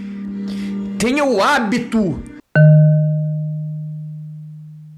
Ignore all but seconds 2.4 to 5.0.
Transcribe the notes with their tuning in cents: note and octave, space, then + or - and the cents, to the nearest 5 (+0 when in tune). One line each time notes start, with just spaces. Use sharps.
D#3 -25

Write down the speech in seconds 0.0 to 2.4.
Tenha o hábito